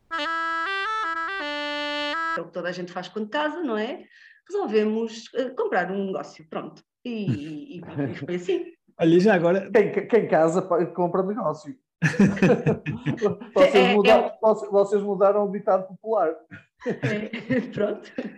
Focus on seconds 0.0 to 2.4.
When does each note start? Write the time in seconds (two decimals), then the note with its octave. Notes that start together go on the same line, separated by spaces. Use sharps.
0.12 E4
0.19 D4
0.26 E4
0.66 G4
0.86 A4
1.04 E4
1.15 E4
1.28 G4
1.41 D4
2.14 E4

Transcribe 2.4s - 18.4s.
é o que toda a gente faz quando casa, não é? Resolvemos uh, comprar um negócio, pronto. E, e, e foi assim. Olha, já agora. Quem, quem casa compra negócio. vocês, é, mudaram, é... vocês, mudaram o ditado popular. É, pronto.